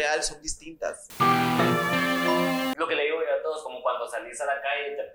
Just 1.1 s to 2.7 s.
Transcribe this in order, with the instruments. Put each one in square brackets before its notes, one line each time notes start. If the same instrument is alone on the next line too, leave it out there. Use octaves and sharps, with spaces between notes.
[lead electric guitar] B2 E3 [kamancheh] G4 [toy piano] D6
[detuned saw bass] F3 [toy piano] G#4 A#4 E5 [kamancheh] D5
[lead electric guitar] C4
[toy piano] D#5 B5